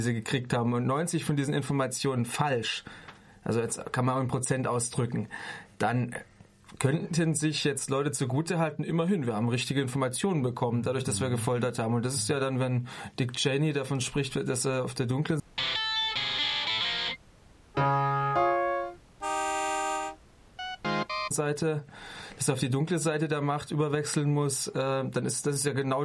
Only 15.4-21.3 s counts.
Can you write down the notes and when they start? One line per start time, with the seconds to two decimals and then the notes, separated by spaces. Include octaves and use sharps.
15.59 C3 E3
15.76 A4
16.16 C3 G#4
16.39 D4 G#4
16.67 E4 A4
16.82 F3 A#3
17.77 C#3 C#4 G#4
18.36 F4 C#5
19.23 D#4 G4
20.59 F#5
20.85 D#3 G#3 F4 C5
21.09 D#5 C6 D6